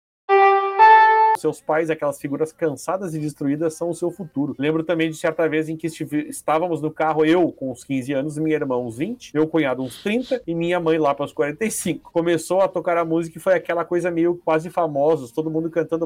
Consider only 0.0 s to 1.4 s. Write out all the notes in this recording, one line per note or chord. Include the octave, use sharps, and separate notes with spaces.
G4
A4